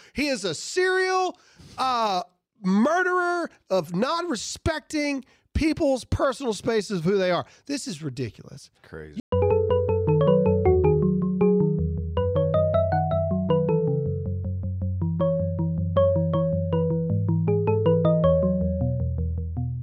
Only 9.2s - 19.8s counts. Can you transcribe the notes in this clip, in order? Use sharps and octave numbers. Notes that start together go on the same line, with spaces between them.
F#2 B4
G#4
F#2 A4
F#2 B4
F#2 A4
D#3 A4
C#5
F#3 B4
F#2 A4
E2 F#4
D#3 G#4
F#3
F#3
F#3 G#4
D#3
E2
E2
F#2 B4
D#3 C#5
F#2 D#5
F#2 E5
D#3 F#5
F#2 E5
F#3
D#3 B4
E3 A4
C#3
F#2
F#2
F#2
F#2
F#2
E3
E3 C#5
F#2
E3
F#2
F#2 C#5
E3
E3 C#5
F#2
E3 B4
E3
G#2
E3
G#2 G#4
G#2 A4
E3 B4
E3 D#5
E2 C#5
F#3
E2
B2
E2
E2
E2
B2